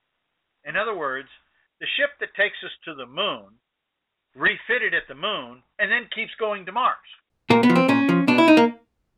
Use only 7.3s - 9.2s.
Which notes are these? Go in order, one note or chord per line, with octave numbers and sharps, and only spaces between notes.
A#2 A#3
B3
F3
C4
A#2 C#4
F3
B2 D4
E4
D#4
A#3